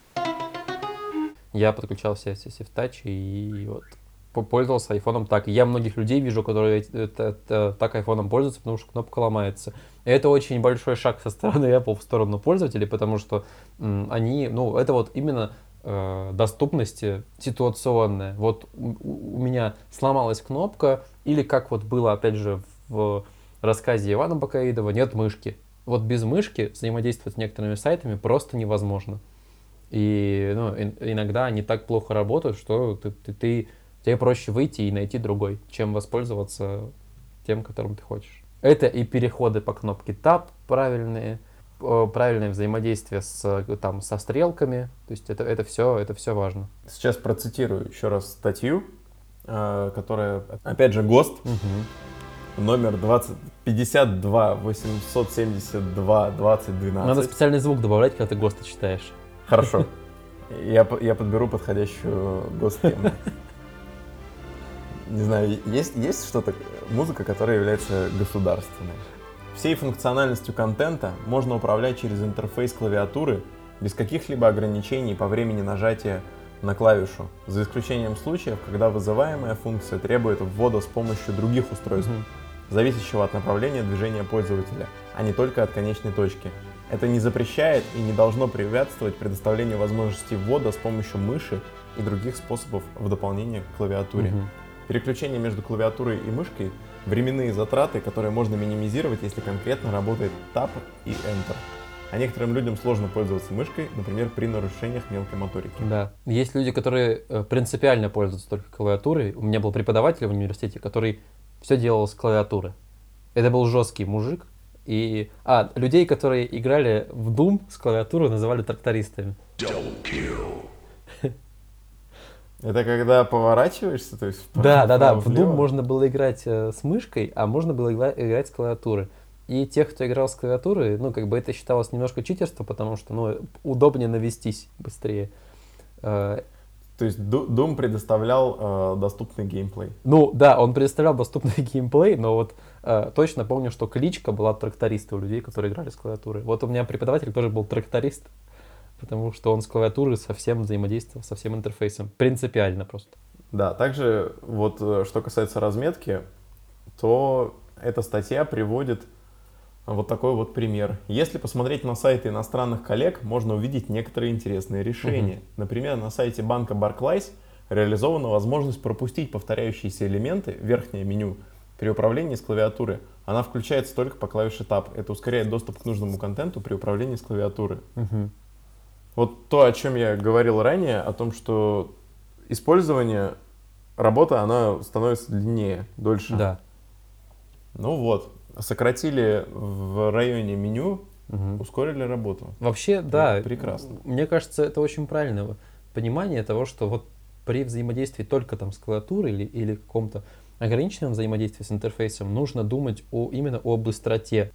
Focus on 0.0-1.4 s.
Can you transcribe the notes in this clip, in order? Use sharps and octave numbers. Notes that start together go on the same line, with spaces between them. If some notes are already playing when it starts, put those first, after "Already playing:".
F4
E4
E4
F4
F#4
G#4
D#4